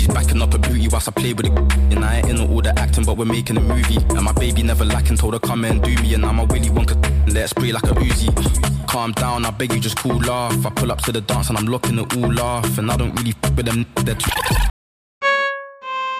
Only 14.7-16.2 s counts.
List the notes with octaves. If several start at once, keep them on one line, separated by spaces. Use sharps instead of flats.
C#5
C5